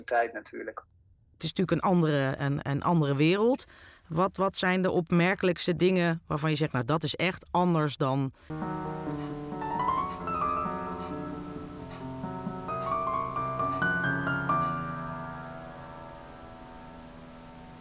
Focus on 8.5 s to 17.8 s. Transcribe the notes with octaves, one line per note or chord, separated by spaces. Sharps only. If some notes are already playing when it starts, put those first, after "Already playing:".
Already playing: D#2 D#3
F#3
D#3
D3
D3
F#3
A5
A#5
F#3 B5
C6
F2 C#6
F2
E6
D#6
F2 D6
D#6
E6
F#3
F2
D3
F2
F2
C3
C3
F#3
F#3
C2 D#6
C#6
C2 D6
C6
C2 C#6
C2 D6
F#2 D6
F3 F#6
C#3 G6
C#3 F6
E2 D6